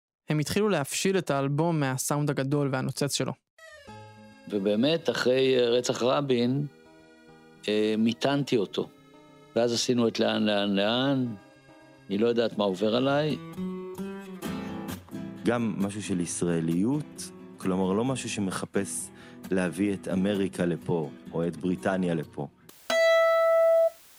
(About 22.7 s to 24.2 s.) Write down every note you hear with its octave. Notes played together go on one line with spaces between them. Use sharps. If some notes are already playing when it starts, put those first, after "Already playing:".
E5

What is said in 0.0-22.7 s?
הם התחילו להפשיט את האלבום מהסאונד הגדול והנוצץ שלו. ובאמת, אחרי רצח רבין, אה, מיתנתי אותו. ואז עשינו את לאן, לאן, לאן, אני לא יודעת מה עובר עליי. גם משהו של ישראליות, כלומר לא משהו שמחפש להביא את אמריקה לפה, או את בריטניה לפה.